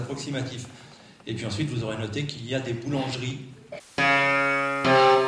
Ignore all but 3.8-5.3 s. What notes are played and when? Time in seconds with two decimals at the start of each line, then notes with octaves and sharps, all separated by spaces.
3.98 C#3
4.85 C3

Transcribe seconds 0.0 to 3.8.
approximatif. Et puis ensuite, vous aurez noté qu'il y a des boulangeries